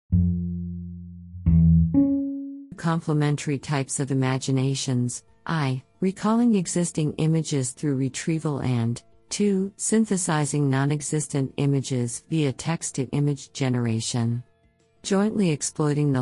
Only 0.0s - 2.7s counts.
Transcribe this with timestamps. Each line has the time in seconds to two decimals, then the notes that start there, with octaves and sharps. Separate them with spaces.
0.12 F2
1.46 E2
1.94 C#4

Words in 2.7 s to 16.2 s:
complementary types of imaginations I, recalling existing images through retrieval, and 2. Synthesizing non existent images via text to image generation. Jointly exploiting the